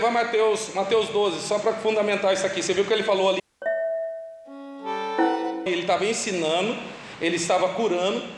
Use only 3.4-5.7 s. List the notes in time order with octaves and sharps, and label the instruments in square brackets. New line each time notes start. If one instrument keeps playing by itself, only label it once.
[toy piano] C#5 E5
[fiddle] C#4
[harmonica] G3 A4
[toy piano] C#4 E4 C5 [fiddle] B4 F#5